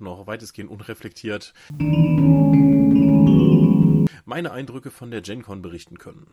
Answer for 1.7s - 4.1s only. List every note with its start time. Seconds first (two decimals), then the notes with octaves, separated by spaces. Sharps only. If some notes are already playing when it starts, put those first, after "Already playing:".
Already playing: D3
1.80 D#3 D4
1.93 E3
1.99 D#3 B3
2.18 C#4
2.36 G#3
2.53 C#3 C#4
2.72 A3
2.91 E3 C#4
3.02 D#3
3.09 G#3
3.15 E3
3.27 F#3 B3
3.39 F3
3.45 F#3
3.52 E3
3.63 D#3 G#3
3.82 F3